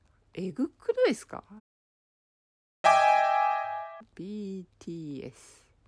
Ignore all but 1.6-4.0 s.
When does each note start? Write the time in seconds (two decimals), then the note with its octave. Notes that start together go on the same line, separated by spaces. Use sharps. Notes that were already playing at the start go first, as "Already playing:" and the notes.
2.84 D#5 E5 G5 G#5 D6